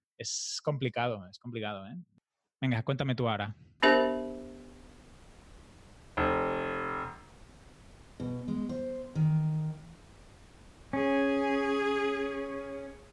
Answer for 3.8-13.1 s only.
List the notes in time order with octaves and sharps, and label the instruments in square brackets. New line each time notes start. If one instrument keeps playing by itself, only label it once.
[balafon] B3 D4 G4 A#4 C5 E5
[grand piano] F1
[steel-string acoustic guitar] B2
G#3
C5
D#3
[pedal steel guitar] C#4 [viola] G#4